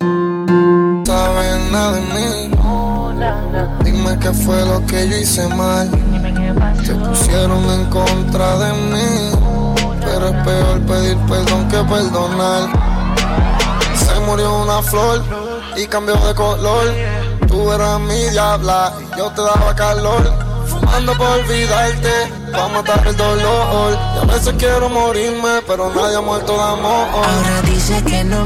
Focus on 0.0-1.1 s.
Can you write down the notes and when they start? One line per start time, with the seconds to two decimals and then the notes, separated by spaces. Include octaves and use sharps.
0.01 F3
0.48 F3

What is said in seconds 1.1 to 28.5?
saber nada de mí. Dime qué fue lo que yo hice mal. Te pusieron en contra de mí. Pero es peor pedir perdón que perdonar. Se murió una flor y cambió de color. Tú eras mi diabla y yo te daba calor. Fumando por olvidarte, pa' matar el dolor. Y a veces quiero morirme, pero nadie ha muerto de amor. Ahora dice que no